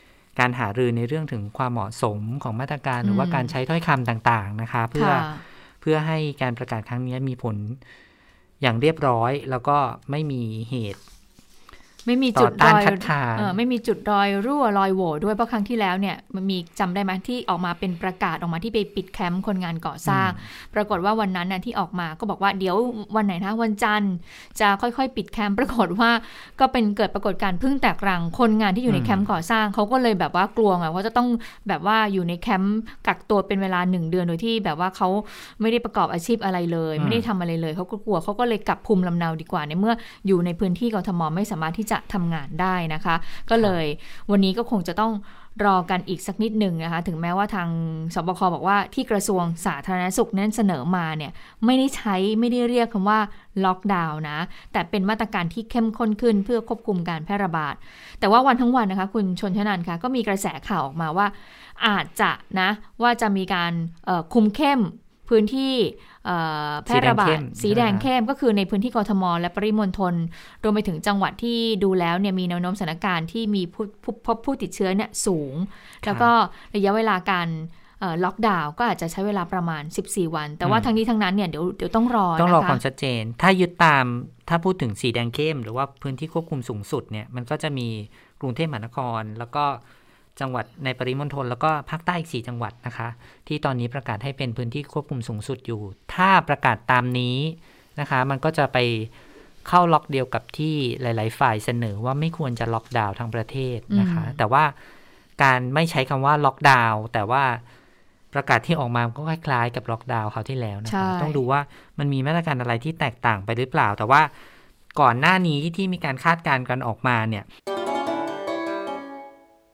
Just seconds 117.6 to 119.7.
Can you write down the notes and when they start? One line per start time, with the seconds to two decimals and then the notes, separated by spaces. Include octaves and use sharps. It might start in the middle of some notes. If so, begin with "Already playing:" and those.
117.67 G3 G4
117.77 F4
117.86 C#4 E4
117.95 F4
118.07 D3 E4
118.27 G3
118.47 E4 C#5
118.66 G3
118.87 C#4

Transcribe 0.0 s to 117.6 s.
การหารือในเรื่องถึงความเหมาะสมของมาตรการหรือว่าการใช้ถ้อยคำต่าง ๆนะคะ เพื่อเพื่อให้การประกาศครั้งนี้มีผลอย่างเรียบร้อย แล้วก็ไม่มีเหตุไม่มีจุดรอยเออไม่มีจุดรอยรั่วรอยโหว่ด้วยเพราะครั้งที่แล้วเนี่ยมันมีจำได้ไหมที่ออกมาเป็นประกาศออกมาที่ไปปิดแคมป์คนงานก่อสร้างปรากฏว่าวันนั้นน่ะที่ออกมาก็บอกว่าเดี๋ยววันไหนนะวันจันทร์จะค่อยๆ ปิดแคมป์ปรากฏว่าก็เป็นเกิดปรากฏการณ์ผึ้งแตกรังคนงานที่อยู่ในแคมป์ก่อสร้างเขาก็เลยแบบว่ากลัวไงว่าจะต้องแบบว่าอยู่ในแคมป์กักตัวเป็นเวลาหนึ่งเดือนโดยที่แบบว่าเขาไม่ได้ประกอบอาชีพอะไรเลย ไม่ได้ทำอะไรเลยเขาก็กลัวเขาก็เลยกลับภูมิลำเนาดีกว่าในเมื่ออยู่ในพื้นที่กทมไม่สามารถที่จะทำงานได้นะคะก็เลยวันนี้ก็คงจะต้องรอกันอีกสักนิดหนึ่งนะคะ ถึงแม้ว่าทางสบคบอกว่าที่กระทรวงสาธารณสุขนั้นเสนอมาเนี่ยไม่ได้ใช้ไม่ได้เรียกคำว่าล็อกดาวน์นะแต่เป็นมาตรการที่เข้มข้นขึ้นเพื่อควบคุมการแพร่ระบาดแต่ว่าวันทั้งวันนะคะ คุณชนชนันคะก็มีกระแสข่าวออกมาว่าอาจจะนะว่าจะมีการคุมเข้มพื้นที่แพร่ระบาดสีแดงเข้มก็คือในพื้นที่กรทม และปริมณฑลรวมไปถึงจังหวัดที่ดูแล้วเนี่ยมีแนวโน้มสถานการณ์ที่มีพบผู้ติดเชื้อเนี่ยสูงแล้วก็ระยะเวลาการ ล็อกดาวน์ก็อาจจะใช้เวลาประมาณ 14 วัน แต่ว่าทั้งนี้ทั้งนั้นเนี่ยเดี๋ยวเดี๋ยวต้องรอต้องรอความชัดเจน ถ้ายึดตาม ถ้าพูดถึงสีแดงเข้ม หรือว่าพื้นที่ควบคุมสูงสุดเนี่ยมันก็จะมีกรุงเทพมหานคร แล้วก็จังหวัดในปริมณฑลแล้วก็ภาคใต้อีกสี่จังหวัดนะคะที่ตอนนี้ประกาศให้เป็นพื้นที่ควบคุมสูงสุดอยู่ถ้าประกาศตามนี้นะคะ มันก็จะไปเข้าล็อกเดียวกับที่หลาย ๆ ฝ่ายเสนอว่าไม่ควรจะล็อกดาวน์ทั้งประเทศนะคะ แต่ว่าการไม่ใช้คำว่าล็อกดาวน์แต่ว่าประกาศที่ออกมาก็คล้ายๆกับล็อกดาวน์เขาที่แล้วนะคะ ต้องดูว่ามันมีมาตรการอะไรที่แตกต่างไปหรือเปล่า แต่ว่าก่อนหน้านี้ที่มีการคาดการณ์กันออกมาเนี่ย